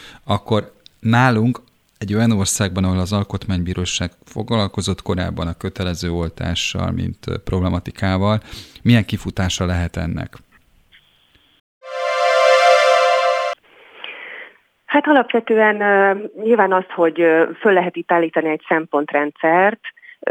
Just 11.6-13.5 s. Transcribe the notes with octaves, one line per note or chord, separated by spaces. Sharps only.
C5 D5 E5 F5 C6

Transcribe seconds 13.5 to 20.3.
Hát alapvetően nyilván az, hogy föl lehet itt állítani egy szempontrendszert,